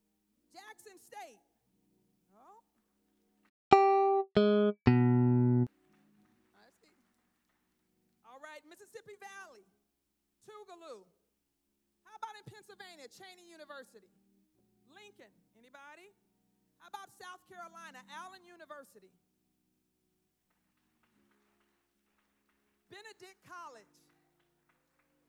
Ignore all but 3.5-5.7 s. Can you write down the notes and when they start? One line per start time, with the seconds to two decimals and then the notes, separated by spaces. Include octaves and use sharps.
3.73 G4
4.37 G#3
4.87 B2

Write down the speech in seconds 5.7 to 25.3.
I see. All right, Mississippi Valley, Tougaloo. How about in Pennsylvania, Cheyney University? Lincoln, anybody? How about South Carolina, Allen University? Benedict College,